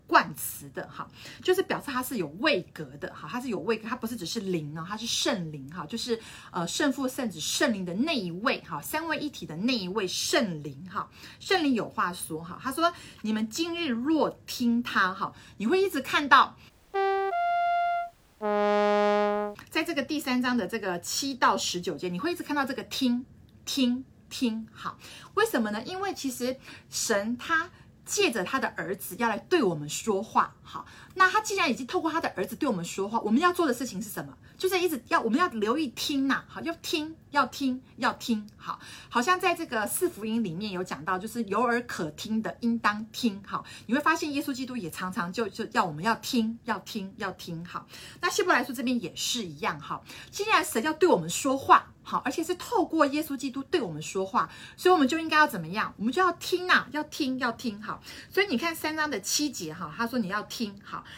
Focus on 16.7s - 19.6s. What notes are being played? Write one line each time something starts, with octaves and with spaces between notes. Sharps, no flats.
G4
F5
G#3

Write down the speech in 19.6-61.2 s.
在这个第三章的这个七到十九节，你会一直看到这个听听听好，为什么呢？因为其实神他借着他的儿子要来对我们说话好。那他既然已经透过他的儿子对我们说话，我们要做的事情是什么？就是一直要我们要留意听呐，好，要听，要听，要听，好，好像在这个四福音里面有讲到，就是有耳可听的应当听，好，你会发现耶稣基督也常常就就要我们要听，要听，要听，好，那希伯来书这边也是一样，好，既然神要对我们说话，好，而且是透过耶稣基督对我们说话，所以我们就应该要怎么样？我们就要听呐，要听，要听，好，所以你看三章的七节，哈，他说你要听，好。